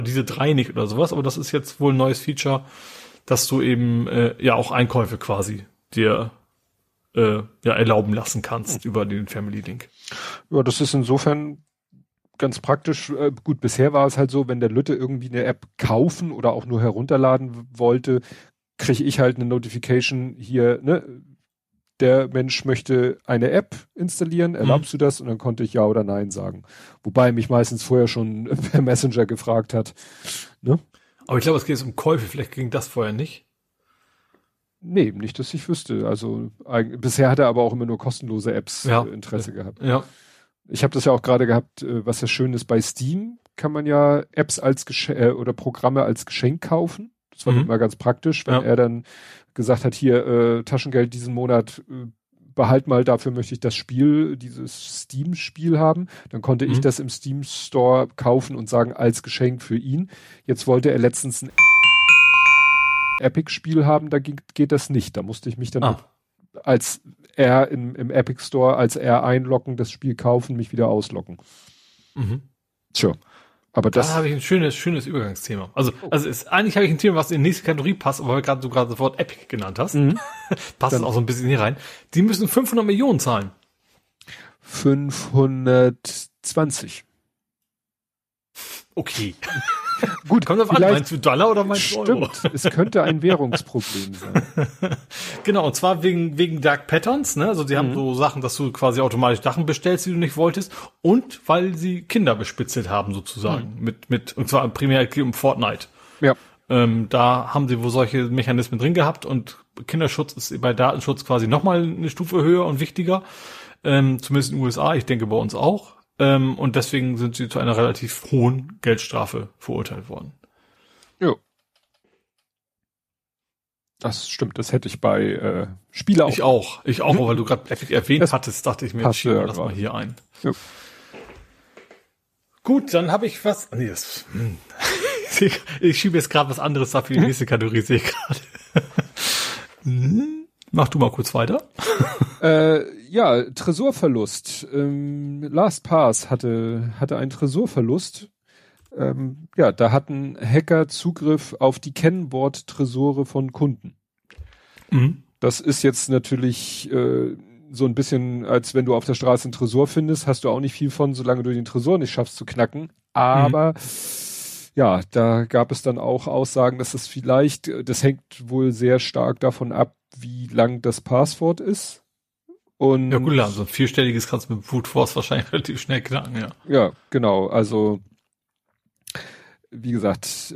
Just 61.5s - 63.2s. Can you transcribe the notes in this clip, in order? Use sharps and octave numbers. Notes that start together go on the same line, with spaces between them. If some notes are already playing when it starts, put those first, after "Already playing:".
C6 D7
C6 F7
F6 D#7
C6
D7
C6